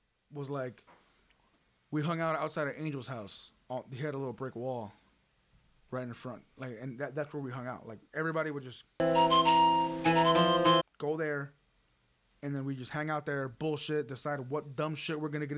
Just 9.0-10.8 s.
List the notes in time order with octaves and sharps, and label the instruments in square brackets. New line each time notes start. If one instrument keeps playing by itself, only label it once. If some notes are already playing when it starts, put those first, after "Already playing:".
Already playing: [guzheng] E3 C4
[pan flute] A#5
C6
A#5
[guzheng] E3 [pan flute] G#5
[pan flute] A#5
C6
[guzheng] F3 [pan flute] C6
[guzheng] E3 [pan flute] C6